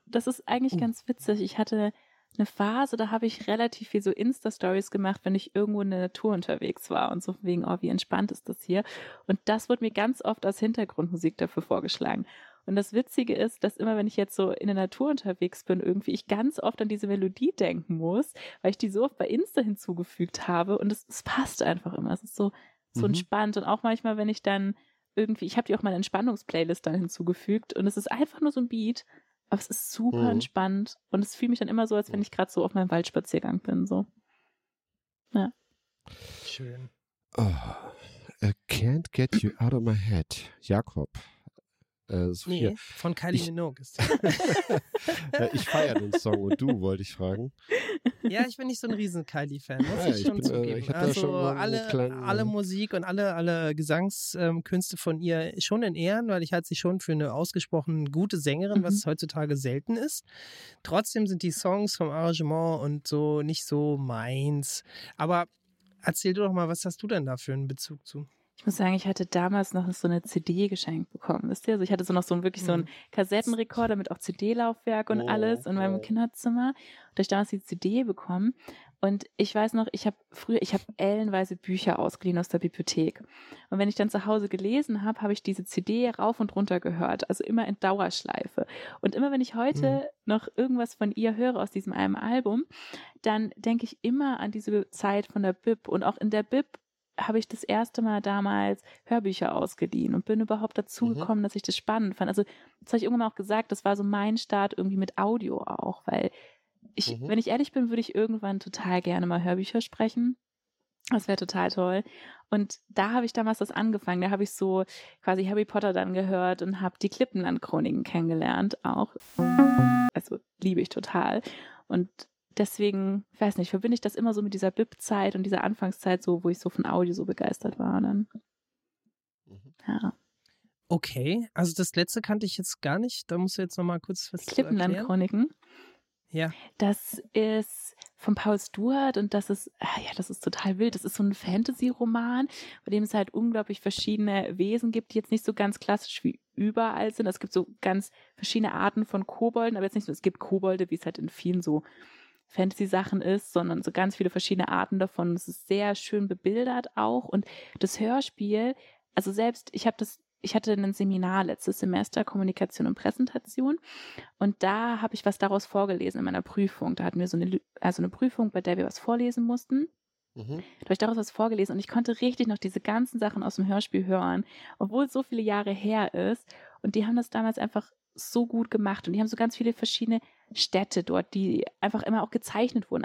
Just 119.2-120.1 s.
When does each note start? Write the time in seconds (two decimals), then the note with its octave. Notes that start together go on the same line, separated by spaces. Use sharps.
119.39 F3 B3
119.59 C#4
119.78 C3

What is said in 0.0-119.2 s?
Das ist eigentlich Oh. ganz witzig. Ich hatte eine Phase, da habe ich relativ viel so Insta-Stories gemacht, wenn ich irgendwo in der Natur unterwegs war und so wegen, oh, wie entspannt ist das hier. Und das wurde mir ganz oft als Hintergrundmusik dafür vorgeschlagen. Und das Witzige ist, dass immer, wenn ich jetzt so in der Natur unterwegs bin, irgendwie ich ganz oft an diese Melodie denken muss, weil ich die so oft bei Insta hinzugefügt habe und es, es passt einfach immer. Es ist so, so Mhm. entspannt. Und auch manchmal, wenn ich dann irgendwie, ich habe die auch meine Entspannungsplaylist dann hinzugefügt und es ist einfach nur so ein Beat, aber es ist super Mhm. entspannt und es fühlt mich dann immer so, als wenn ich gerade so auf meinem Waldspaziergang bin. So. Schön. Oh, I can't get you out of my head. Jakob. Äh, Sophia. Nee, von Kylie Ich- Minogue ist ich feiere den Song und du, wollte ich fragen. Ja, ich bin nicht so ein riesen Kylie-Fan, muss Ja, ich ich schon bin, äh, zugeben. ich also schon alle, kleinen- alle Musik und alle, alle Gesangskünste von ihr schon in Ehren, weil ich halte sie schon für eine ausgesprochen gute Sängerin, was Mhm. heutzutage selten ist. Trotzdem sind die Songs vom Arrangement und so nicht so meins. Aber erzähl du doch mal, was hast du denn da für einen Bezug zu? Ich muss sagen, ich hatte damals noch so eine CD geschenkt bekommen, wisst ihr? Also ich hatte so noch so ein, wirklich so einen Kassettenrekorder mit auch CD-Laufwerk und Oh, alles in meinem oh. Kinderzimmer. Und da ich damals die CD bekommen. Und ich weiß noch, ich habe früher, ich habe ellenweise Bücher ausgeliehen aus der Bibliothek. Und wenn ich dann zu Hause gelesen habe, habe ich diese CD rauf und runter gehört, also immer in Dauerschleife. Und immer wenn ich heute noch irgendwas von ihr höre aus diesem einem Album, dann denke ich immer an diese Zeit von der Bib. Und auch in der Bib habe ich das erste Mal damals Hörbücher ausgeliehen und bin überhaupt dazu Mhm. gekommen, dass ich das spannend fand. Also, das habe ich irgendwann mal auch gesagt, das war so mein Start irgendwie mit Audio auch, weil ich, Mhm. wenn ich ehrlich bin, würde ich irgendwann total gerne mal Hörbücher sprechen. Das wäre total toll. Und da habe ich damals das angefangen. Da habe ich so quasi Harry Potter dann gehört und habe die Klippenland-Chroniken kennengelernt auch.